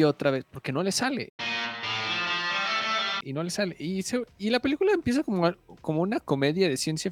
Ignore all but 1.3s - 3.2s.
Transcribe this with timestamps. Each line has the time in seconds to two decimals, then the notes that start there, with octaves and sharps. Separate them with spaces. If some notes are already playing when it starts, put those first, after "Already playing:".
1.41 A#2
1.84 A2
2.06 F3
2.27 F3
2.50 G3
2.65 A3
2.82 A3
2.98 G3